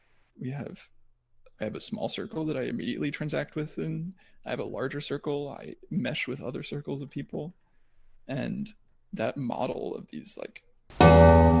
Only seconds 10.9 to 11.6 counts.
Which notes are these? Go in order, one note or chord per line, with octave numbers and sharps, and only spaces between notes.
E2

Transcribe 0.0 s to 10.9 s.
We have I have a small circle that I immediately transact with, and I have a larger circle. I mesh with other circles of people, and that model of these like